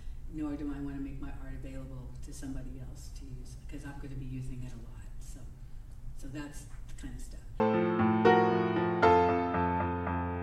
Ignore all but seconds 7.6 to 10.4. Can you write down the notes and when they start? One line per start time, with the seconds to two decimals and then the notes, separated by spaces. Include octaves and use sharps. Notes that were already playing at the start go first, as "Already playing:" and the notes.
Already playing: A2 A4 C5
7.74 F3
7.99 A2
8.25 F3 F#4 A#4
8.51 F3
8.76 F3
9.02 F2 F4 A4
9.29 F2
9.54 F2
9.80 F2
10.07 F2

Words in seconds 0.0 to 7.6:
nor do I want to make my art available to somebody else to use because I'm going to be using it a lot. So, so that's the kind of stuff.